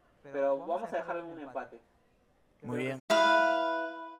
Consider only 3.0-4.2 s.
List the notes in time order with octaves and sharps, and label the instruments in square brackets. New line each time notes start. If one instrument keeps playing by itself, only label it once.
[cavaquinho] E4 B4 F5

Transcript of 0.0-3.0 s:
Pero vamos a dejarle un empate. Muy bien.